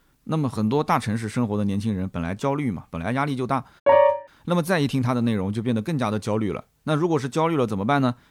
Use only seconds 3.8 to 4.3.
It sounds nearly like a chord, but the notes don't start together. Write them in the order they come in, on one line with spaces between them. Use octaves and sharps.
C#5 A#5 D5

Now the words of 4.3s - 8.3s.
那么再一听他的内容就变得更加的焦虑了。那如果是焦虑了怎么办呢？